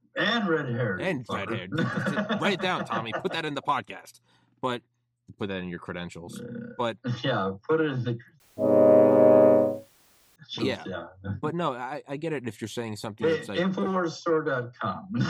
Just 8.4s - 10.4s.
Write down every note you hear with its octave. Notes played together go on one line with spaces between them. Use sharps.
G#2 C3 B3 C#5 D#5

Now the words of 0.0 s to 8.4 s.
And and red hair. and red hair. Write it down, Tommy. Put that in the podcast. But put that in your credentials. But yeah, put it in the